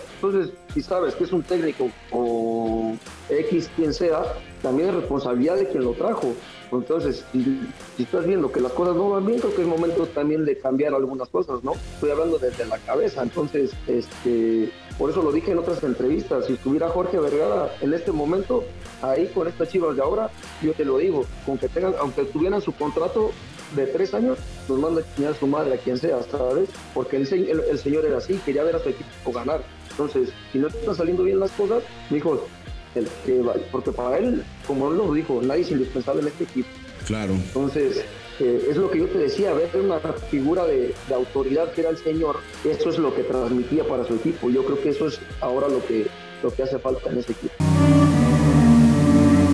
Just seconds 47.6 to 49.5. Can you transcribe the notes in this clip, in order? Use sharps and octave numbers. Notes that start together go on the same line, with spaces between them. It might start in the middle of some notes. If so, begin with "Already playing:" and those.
Already playing: F#2 D#3
D4
D#2 D3 B3
A#3
F#2 D3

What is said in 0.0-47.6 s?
Entonces, si sabes que es un técnico o X quien sea, también es responsabilidad de quien lo trajo. Entonces, si, estás viendo que las cosas no van bien, creo que es momento también de cambiar algunas cosas, ¿no? Estoy hablando desde la cabeza, entonces, este, por eso lo dije en otras entrevistas, si estuviera Jorge Vergara en este momento, ahí con estas chivas de ahora, yo te lo digo, con que tengan, aunque tuvieran su contrato de tres años, nos manda a su madre, a quien sea, ¿sabes? Porque el, el, señor era así, quería ver a su equipo ganar. Entonces, si no están saliendo bien las cosas, dijo, el que porque para él, como él lo dijo, nadie es indispensable en este equipo. Claro. Entonces, eh, es lo que yo te decía, ver una figura de, de, autoridad que era el señor, eso es lo que transmitía para su equipo. Yo creo que eso es ahora lo que, lo que hace falta en ese equipo.